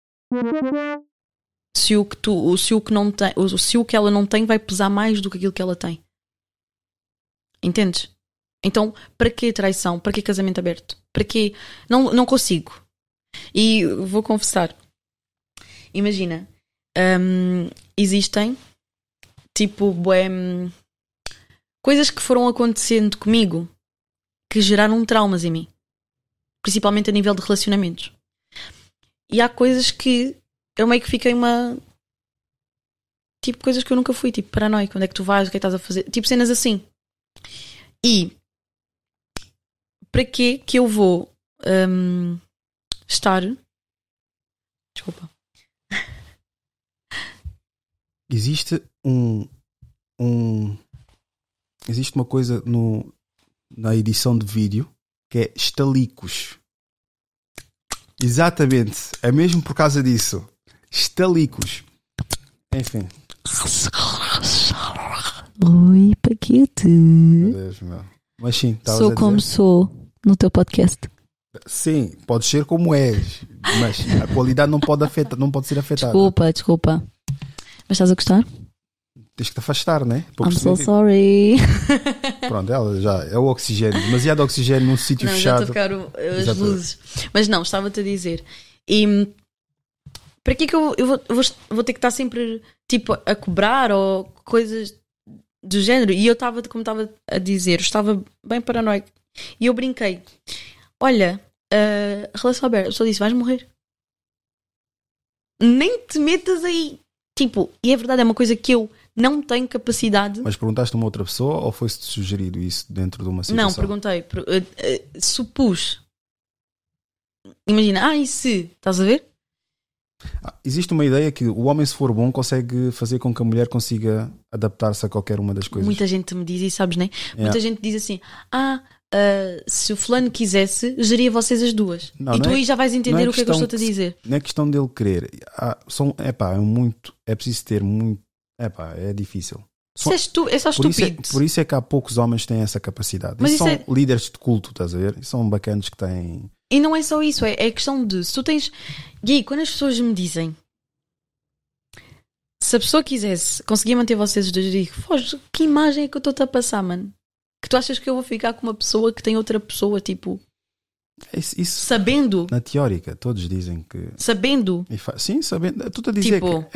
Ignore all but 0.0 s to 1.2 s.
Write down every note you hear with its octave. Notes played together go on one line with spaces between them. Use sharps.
B3
A#3
D#4
C4
D4